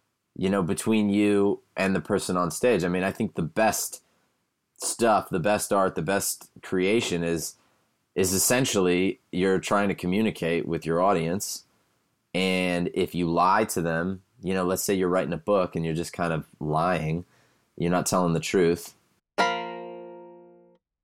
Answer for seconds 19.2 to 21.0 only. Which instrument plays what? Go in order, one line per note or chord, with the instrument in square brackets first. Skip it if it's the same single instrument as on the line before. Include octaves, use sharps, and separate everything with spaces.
[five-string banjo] F3 A#3 A#4 F5 B5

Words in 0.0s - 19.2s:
you know, between you and the person on stage. I mean, I think the best stuff, the best art, the best creation is is essentially you're trying to communicate with your audience. And if you lie to them, you know, let's say you're writing a book and you're just kind of lying, you're not telling the truth.